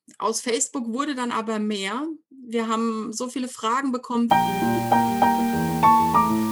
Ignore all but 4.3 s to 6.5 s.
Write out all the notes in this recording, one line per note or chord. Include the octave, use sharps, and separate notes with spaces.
A#1 G5 A#5
G3
A#2
A#2
A#3 G5 A#5
G3
A#3 G5 A#5
A#3
E2
A#3
A#3 A5 C#6
E2
A3 A#5 D6
A2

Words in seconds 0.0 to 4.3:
aus Facebook wurde dann aber mehr. Wir haben so viele Fragen bekommen.